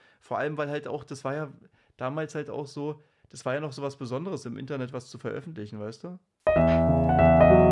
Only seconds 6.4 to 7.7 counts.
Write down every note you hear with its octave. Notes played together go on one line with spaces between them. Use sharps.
D#5
E2 E5
C#3
F#5
E2 E5
D#5
F#3